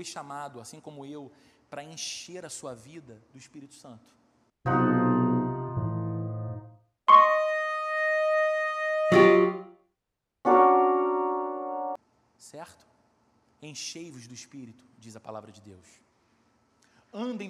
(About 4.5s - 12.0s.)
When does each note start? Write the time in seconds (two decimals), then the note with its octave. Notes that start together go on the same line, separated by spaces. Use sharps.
4.66 B1 C3 F3 D#4 F#5
5.77 A2 E3
7.08 D#5 C6 C#6
9.12 F#3 F4 G4
10.45 C#4 D4 F#4 A#4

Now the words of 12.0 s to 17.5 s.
certo? Enchei-vos do Espírito, diz a palavra de Deus andem